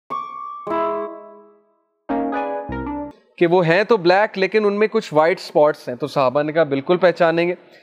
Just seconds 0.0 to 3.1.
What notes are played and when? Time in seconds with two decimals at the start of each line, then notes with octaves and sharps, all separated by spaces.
0.10 C#6 D6
0.67 G#3 E4
2.09 A#3 C#4 D#4
2.32 G#4 B4 D5 G#5
2.69 C2 A#4
2.86 D4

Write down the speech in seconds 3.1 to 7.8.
کہ وہ ہیں تو بلیک لیکن ان میں کچھ وائٹ اسپاٹس ہیں؟ تو صحابہ نے کہا بالکل پہچانیں گے۔